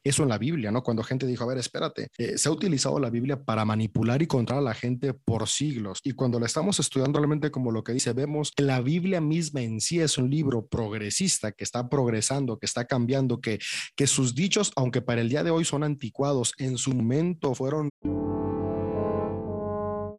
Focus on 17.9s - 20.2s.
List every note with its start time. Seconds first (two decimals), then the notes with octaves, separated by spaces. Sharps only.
18.05 G1 F#2 C3 E3 A3 D4
18.94 G#3
19.47 G#3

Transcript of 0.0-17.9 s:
eso en la Biblia, ¿no? Cuando gente dijo, a ver, espérate, eh, se ha utilizado la Biblia para manipular y controlar a la gente por siglos. Y cuando la estamos estudiando realmente como lo que dice, vemos que la Biblia misma en sí es un libro progresista, que está progresando, que está cambiando, que, que sus dichos, aunque para el día de hoy son anticuados, en su momento fueron